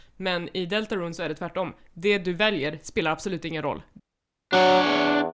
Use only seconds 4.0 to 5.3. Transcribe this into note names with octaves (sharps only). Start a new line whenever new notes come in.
F#3 D4 C#5
E2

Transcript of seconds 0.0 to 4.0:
Men i Deltarune så är det tvärtom. Det du väljer spelar absolut ingen roll.